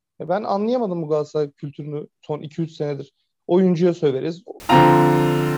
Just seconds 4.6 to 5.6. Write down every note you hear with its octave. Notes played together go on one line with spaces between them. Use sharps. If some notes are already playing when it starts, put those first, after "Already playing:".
D3 F3 C4 F4 A#5